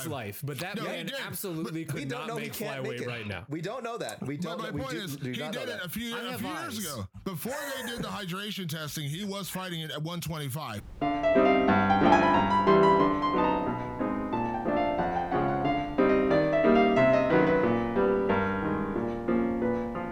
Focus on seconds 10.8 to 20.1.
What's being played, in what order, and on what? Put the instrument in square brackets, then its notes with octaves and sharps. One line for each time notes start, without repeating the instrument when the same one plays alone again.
[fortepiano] D3 F5
E5
G3 C4 D#4
F5
G2 F#5
G5
D3 F3 A3 G5
G#5
B5
G2 A#5
B5
E3 G3 C6
B5
D3 C6
C6
F#3 B3 D#4 A5
A#5
B2
G#3 C4 D#4
A#2 A5
G5
F3 A3 D4
F5
F2 F#5
G5
C#3 F3 G#3 C#4 F#5
F#5
D3 F5
G3 C4 D#4
D#5
D#3 D5
E5
G3 A#3 D#4
F5
C3 E5
D#5
D#3 F#3 B4
B4
A#2
G3 B3
G2 A#4
D#3 G#3
A#2
F3 A#3 C#4
A#2 B4
F3 F4